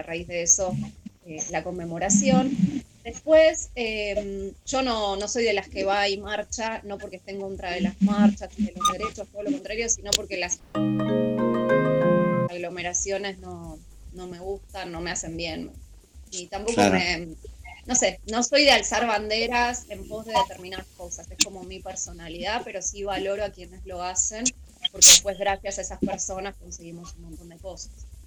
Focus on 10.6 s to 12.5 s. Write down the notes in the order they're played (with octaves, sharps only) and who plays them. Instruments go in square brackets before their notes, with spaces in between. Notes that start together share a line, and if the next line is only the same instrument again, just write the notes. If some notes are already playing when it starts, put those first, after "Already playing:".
[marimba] C3 G#3 D#4 [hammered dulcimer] D#5
[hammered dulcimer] D#5
[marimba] A#3 G#4 C5
[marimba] A#3 F4 A#4 [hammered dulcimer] C5
[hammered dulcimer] D#5
[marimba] D#3 C4 G#4 [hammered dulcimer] C5
[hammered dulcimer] D#5
[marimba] F3 G#3 F4 [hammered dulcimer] C5
[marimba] C3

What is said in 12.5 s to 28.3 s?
aglomeraciones no, me gustan, no me hacen bien. Y tampoco me, no sé, no soy de alzar banderas en pos de determinadas cosas, es como mi personalidad, pero sí valoro a quienes lo hacen, porque después gracias a esas personas conseguimos un montón de cosas.